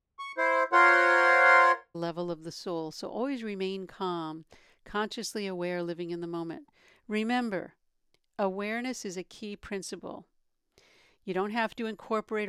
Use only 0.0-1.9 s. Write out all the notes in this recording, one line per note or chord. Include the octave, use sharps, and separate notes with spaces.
C#6
E4 C5
F4 A#4 C5 C#5 F#5 C6